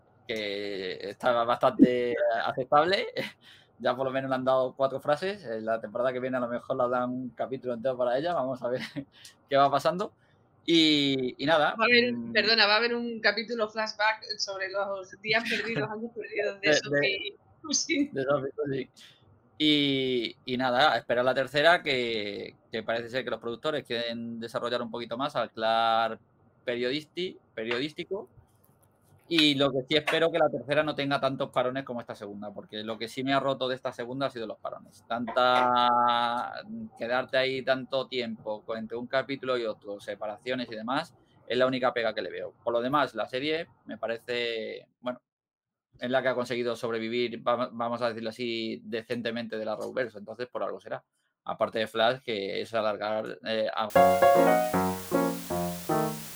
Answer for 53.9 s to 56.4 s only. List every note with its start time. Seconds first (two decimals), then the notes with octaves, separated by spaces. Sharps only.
53.95 F#2 C#5 F5
54.22 C#5 F5
54.35 F3 A#3 C#4
54.47 D#5 F#5
54.73 F#2
55.11 F3 A#3 C#4
55.50 F2
55.89 D#3 A3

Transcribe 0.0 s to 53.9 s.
que está bastante aceptable. Ya por lo menos le han dado cuatro frases. En la temporada que viene a lo mejor le dan un capítulo entero para ella. Vamos a ver qué va pasando. Y, nada. Mm. perdona, va a haber un capítulo flashback sobre los días perdidos, años perdidos de, Sophie Cousin. De Sophie y, nada, esperar la tercera, que, parece ser que los productores quieren desarrollar un poquito más al clar periodístico. Y lo que sí espero que la tercera no tenga tantos parones como esta segunda, porque lo que sí me ha roto de esta segunda ha sido los parones. Tanta. quedarte ahí tanto tiempo entre un capítulo y otro, separaciones y demás, es la única pega que le veo. Por lo demás, la serie me parece, bueno, en la que ha conseguido sobrevivir, vamos a decirlo así, decentemente de la Roverse. Entonces, por algo será. Aparte de Flash, que es alargar eh,